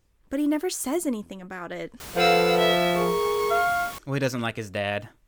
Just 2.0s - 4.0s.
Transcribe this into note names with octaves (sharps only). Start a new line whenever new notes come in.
F3 A4 B4 F5 F#5 E6
E5
G#4 A#4 C#6
F5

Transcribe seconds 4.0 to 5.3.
Well, he doesn't like his dad.